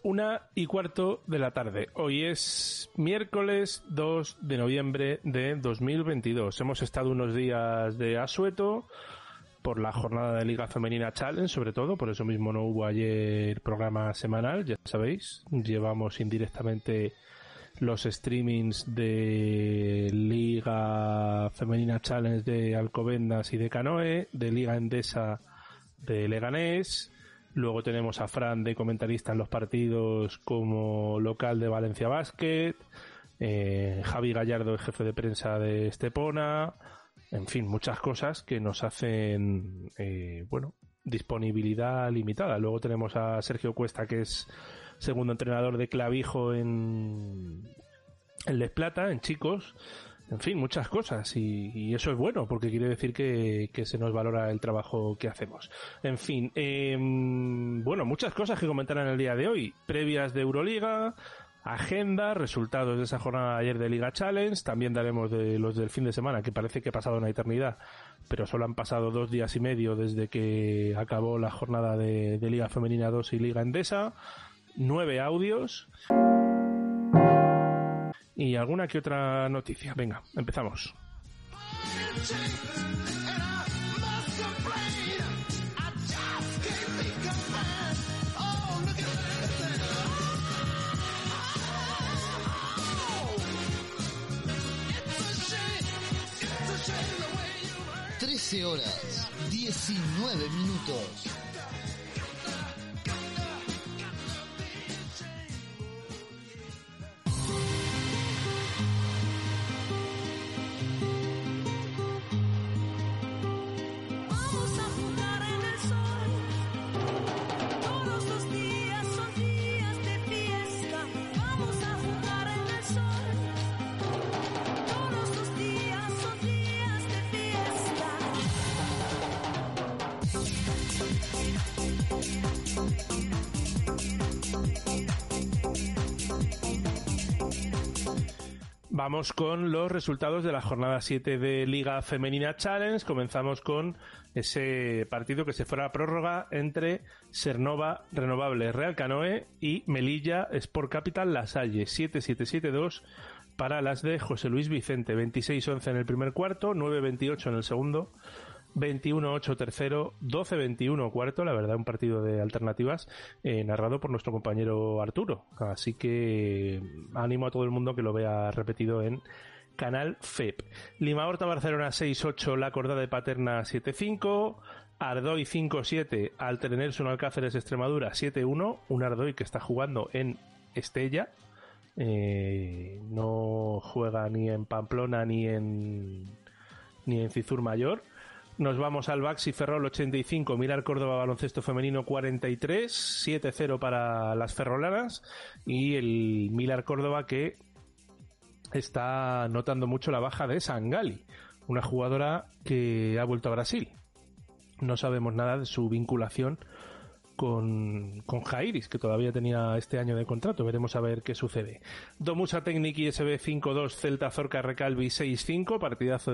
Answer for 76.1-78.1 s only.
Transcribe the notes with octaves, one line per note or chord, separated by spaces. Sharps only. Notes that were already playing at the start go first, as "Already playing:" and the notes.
Already playing: G3 A#3 C#4 F4
D#3 G3 C#4 F4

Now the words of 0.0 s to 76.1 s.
Una y cuarto de la tarde. Hoy es miércoles 2 de noviembre de 2022. Hemos estado unos días de asueto por la jornada de Liga Femenina Challenge, sobre todo, por eso mismo no hubo ayer programa semanal, ya sabéis. Llevamos indirectamente los streamings de Liga Femenina Challenge de Alcobendas y de Canoe, de Liga Endesa de Leganés. Luego tenemos a Fran de comentarista en los partidos como local de Valencia Basket. eh, Javi Gallardo, el jefe de prensa de Estepona. En fin, muchas cosas que nos hacen, eh, bueno, disponibilidad limitada. Luego tenemos a Sergio Cuesta, que es segundo entrenador de Clavijo en, en Les Plata, en chicos. En fin, muchas cosas y, y eso es bueno porque quiere decir que, que se nos valora el trabajo que hacemos. En fin, em, bueno, muchas cosas que comentar en el día de hoy. Previas de Euroliga, agenda, resultados de esa jornada de ayer de Liga Challenge, también daremos de los del fin de semana, que parece que ha pasado una eternidad, pero solo han pasado dos días y medio desde que acabó la jornada de, de Liga Femenina 2 y Liga Endesa, nueve audios